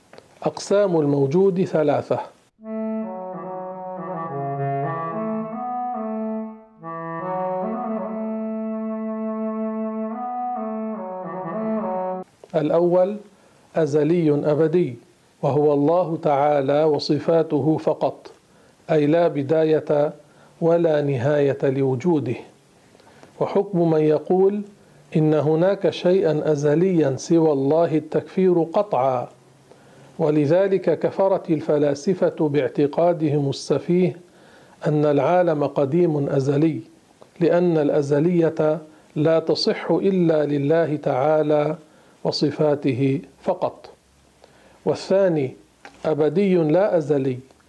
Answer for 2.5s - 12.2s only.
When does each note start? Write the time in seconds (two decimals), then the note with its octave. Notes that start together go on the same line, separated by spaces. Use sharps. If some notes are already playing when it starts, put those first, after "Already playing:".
2.61 A3
3.03 F#3
3.35 E3
3.44 F#3
3.73 F#3
4.00 E3
4.08 F#3
4.15 E3
4.28 C#3
4.56 C#3
4.85 E3
5.13 A3
5.43 A3
5.53 B3
5.95 A3
6.79 E3
7.21 F#3
7.63 A3
7.74 B3
7.86 A3
7.98 F#3
8.05 A3
10.14 B3
10.56 A3
10.97 F#3
11.26 E3
11.34 F#3
11.44 E3
11.54 A3
11.82 F#3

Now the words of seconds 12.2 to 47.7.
الأول أزلي أبدي وهو الله تعالى وصفاته فقط أي لا بداية ولا نهاية لوجوده. وحكم من يقول إن هناك شيئا ازليا سوى الله التكفير قطعا ولذلك كفرت الفلاسفة باعتقادهم السفيه أن العالم قديم أزلي لأن الأزلية لا تصح إلا لله تعالى وصفاته فقط. والثاني أبدي لا أزلي